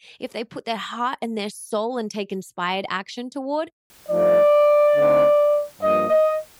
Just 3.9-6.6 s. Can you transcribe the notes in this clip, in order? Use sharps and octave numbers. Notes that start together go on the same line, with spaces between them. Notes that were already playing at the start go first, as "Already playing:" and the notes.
G2 F3 A3 D#4 D5
D3 A3 C4 D#4
G2 F3 A#3 D#5
D#5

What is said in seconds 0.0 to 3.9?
If they put their heart and their soul and take inspired action toward,